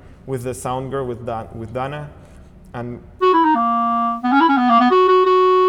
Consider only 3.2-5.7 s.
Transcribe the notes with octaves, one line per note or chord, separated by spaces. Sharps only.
F#4
E4
D#4
A#3
B3
C#4
E4
C#4
B3
A#3
B3
F#4
F#4
F#4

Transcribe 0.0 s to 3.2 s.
with the sound girl with Dan, with Dana, and